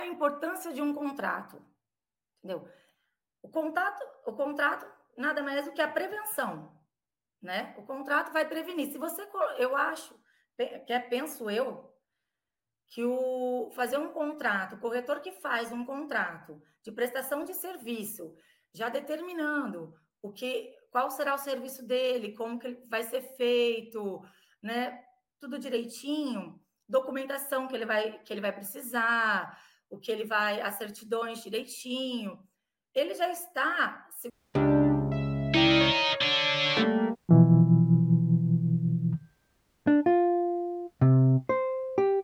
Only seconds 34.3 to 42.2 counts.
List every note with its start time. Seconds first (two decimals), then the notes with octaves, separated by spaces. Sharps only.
34.55 C#2 D4 G4
35.12 E5
35.54 D#4 E4 A#4 D5 G5
35.80 C#5
36.21 D3 D4
36.77 G3 A3 A#3
37.29 B2 E3 F3
39.87 D4
40.06 F4
41.01 C3
41.49 C5
41.98 G4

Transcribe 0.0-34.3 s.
a importância de um contrato? Entendeu? O contrato, o contrato nada mais do que a prevenção, né? O contrato vai prevenir. Se você, eu acho, que é, penso eu, que o fazer um contrato, o corretor que faz um contrato de prestação de serviço, já determinando o que, qual será o serviço dele, como que ele vai ser feito, né? Tudo direitinho, documentação que ele vai que ele vai precisar, o que ele vai, as certidões direitinho. Ele já está se